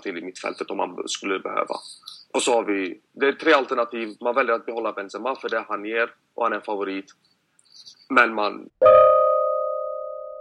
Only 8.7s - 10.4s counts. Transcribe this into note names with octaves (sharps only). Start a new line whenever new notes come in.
C5 D5 D#5 D#6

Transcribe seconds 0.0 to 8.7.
till i mittfältet om man skulle behöva. Och så har vi... Det är tre alternativ. Man väljer att behålla Benzema för det han ger och han är en favorit. Men man,